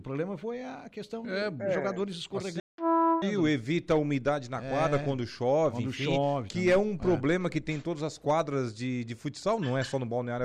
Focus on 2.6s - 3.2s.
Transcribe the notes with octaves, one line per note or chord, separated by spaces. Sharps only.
E4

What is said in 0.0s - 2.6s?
O problema foi a questão é, dos é, jogadores escorregando.